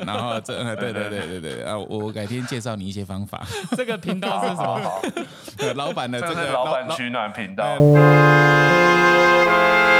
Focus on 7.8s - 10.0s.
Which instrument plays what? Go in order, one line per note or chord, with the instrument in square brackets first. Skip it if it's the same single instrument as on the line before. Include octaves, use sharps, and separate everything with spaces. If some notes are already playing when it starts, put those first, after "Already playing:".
Already playing: [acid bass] D3
[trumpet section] B3 F4 G#4 C5
[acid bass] F3
[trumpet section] A3 E4 G#4 C5 F5